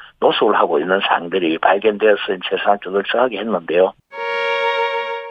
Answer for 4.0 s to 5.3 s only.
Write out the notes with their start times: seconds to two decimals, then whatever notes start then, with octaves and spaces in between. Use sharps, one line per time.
4.16 A#4 C#5